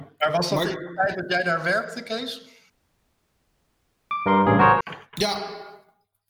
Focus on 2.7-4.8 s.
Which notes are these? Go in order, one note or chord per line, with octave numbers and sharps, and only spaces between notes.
D6
G2 A#4 C6
A1 G2 C#3 G#4
F#4 A#4 C5 C#5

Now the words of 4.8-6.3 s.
Ja.